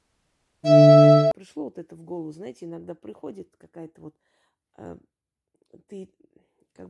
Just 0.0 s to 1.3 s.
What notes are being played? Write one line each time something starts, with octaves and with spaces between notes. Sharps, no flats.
D3 E5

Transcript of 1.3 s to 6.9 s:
пришло вот это в голову, знаете, иногда приходит какая-то вот, э, ты, как